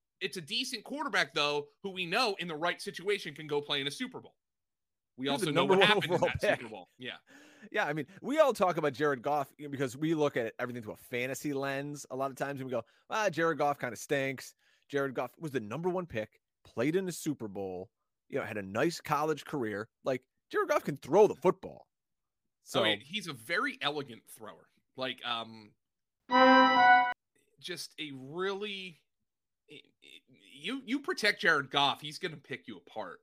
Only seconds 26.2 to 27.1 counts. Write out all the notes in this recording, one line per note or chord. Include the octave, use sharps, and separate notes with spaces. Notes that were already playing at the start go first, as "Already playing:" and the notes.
C4 B5
F#5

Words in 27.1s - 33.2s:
just a really you you protect Jared Goff, he's going to pick you apart.